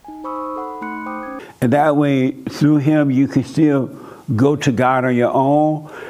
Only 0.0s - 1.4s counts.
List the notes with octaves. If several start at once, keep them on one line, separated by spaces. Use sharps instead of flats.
D#4 G#5
D#4 C5 B5 C#6 D#6 E6
A4 F#5 B5
A3 D#4 B5 C6 F#6 C#7
C5 G5 D6 D#6
C#4 G#6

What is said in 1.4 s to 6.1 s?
and that way through him you can still go to God on your own,